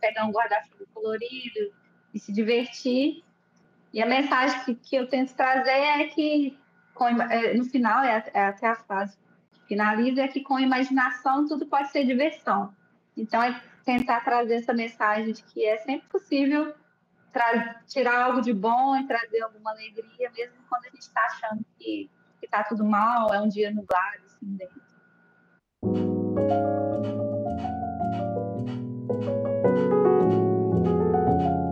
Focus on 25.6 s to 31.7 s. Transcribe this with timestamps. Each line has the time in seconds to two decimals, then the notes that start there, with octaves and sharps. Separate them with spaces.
25.83 G#2 F#3 B3
26.36 G#2 G#3 C#4 C#5
26.50 F5
26.64 D5
26.78 C#5
26.91 A2 G#3 C#4 D5
27.05 D5
27.19 D5
27.32 D5
27.45 F2 F3 A3 C#4 F5
27.64 F#5
27.82 F5
28.00 A2 F#3 C#4 F5
28.19 D5
28.36 B4
28.54 B2 G#3 B3
29.09 A2 G#3 B3 B4
29.27 C#5
29.45 C#5
29.63 C#3 F#3 B3 B4
29.77 A4
29.91 G#4
30.05 F#4
30.18 A2 F3 G#3 C#4
30.72 F2 F3 G#3 B3 F#4
30.86 G#4
31.00 A4
31.14 F#5
31.27 F2 C#3 F3 G#3 C#4 F#5
31.45 F5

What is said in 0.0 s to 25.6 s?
pegar um guarda-chuva colorido e se divertir. E a mensagem que, que eu tento trazer é que, com, é, no final, é, é até a frase que finaliza, é que com imaginação tudo pode ser diversão. Então, é tentar trazer essa mensagem de que é sempre possível tirar algo de bom e trazer alguma alegria, mesmo quando a gente está achando que está tudo mal, é um dia nublado, assim, dentro.